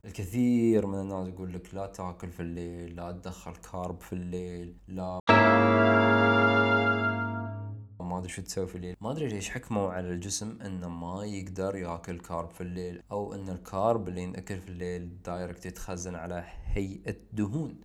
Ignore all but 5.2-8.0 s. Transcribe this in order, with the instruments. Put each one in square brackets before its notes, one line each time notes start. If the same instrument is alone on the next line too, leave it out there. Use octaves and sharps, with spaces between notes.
[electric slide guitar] G#2 C#4 [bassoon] C#3 [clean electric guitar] A#3 E4 E5 [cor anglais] F5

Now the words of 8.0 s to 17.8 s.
ما أدري شو تسوي في الليل. ما أدري ليش حكموا على الجسم إنه ما يقدر يأكل carb في الليل أو إن ال carb اللي ينأكل في الليل direct يتخزن على هيئة دهون.